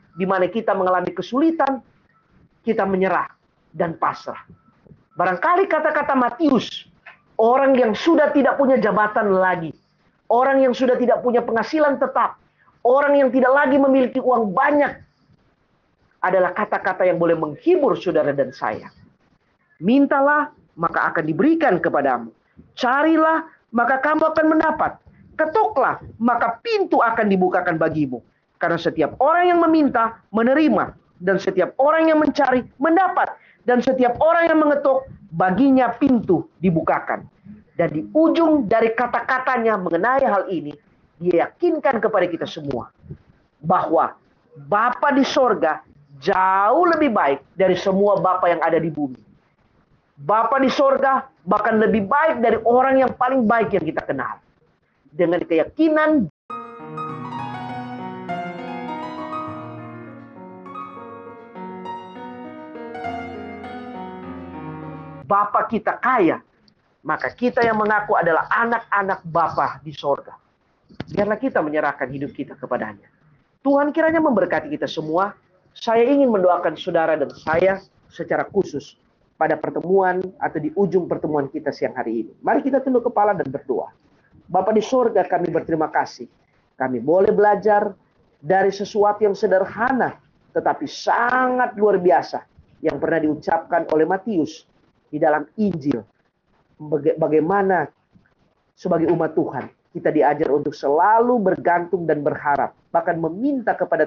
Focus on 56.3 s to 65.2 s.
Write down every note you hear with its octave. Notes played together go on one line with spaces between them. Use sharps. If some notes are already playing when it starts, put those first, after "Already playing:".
A#3 D#6
D#3
D#6
B2 C#6
B5
A#5
B2 G#5
F#5
B3 F#5
F#3
F3 F5
B3
G#5
D#4 A#5
B5
D#4 C#6
D#6
A#2
F4
C#4
F#3
C#4 C#6
D#6
C#6
A#3
A#3
F#3
F#3 A#5
B3
D#4
A#3
F#5
F2 F5
G#3
B3 F#5
F#3
F2
D#3
C#4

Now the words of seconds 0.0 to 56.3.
di mana kita mengalami kesulitan, kita menyerah dan pasrah. Barangkali kata-kata Matius, orang yang sudah tidak punya jabatan lagi, orang yang sudah tidak punya penghasilan tetap, orang yang tidak lagi memiliki uang banyak, adalah kata-kata yang boleh menghibur saudara dan saya. Mintalah, maka akan diberikan kepadamu. Carilah, maka kamu akan mendapat. Ketuklah, maka pintu akan dibukakan bagimu. Karena setiap orang yang meminta, menerima. Dan setiap orang yang mencari, mendapat. Dan setiap orang yang mengetuk, baginya pintu dibukakan. Dan di ujung dari kata-katanya mengenai hal ini, dia yakinkan kepada kita semua. Bahwa Bapa di sorga jauh lebih baik dari semua Bapa yang ada di bumi. Bapa di sorga bahkan lebih baik dari orang yang paling baik yang kita kenal. Dengan keyakinan